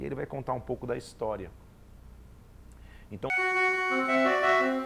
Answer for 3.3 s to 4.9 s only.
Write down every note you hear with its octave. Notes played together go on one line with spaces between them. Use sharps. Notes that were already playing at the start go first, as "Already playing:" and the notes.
Already playing: F#5
F#4
F#4
F#4
C4
C4 E5
F#4 D5
F#4 E5
C4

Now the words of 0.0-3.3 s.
E ele vai contar um pouco da história. Então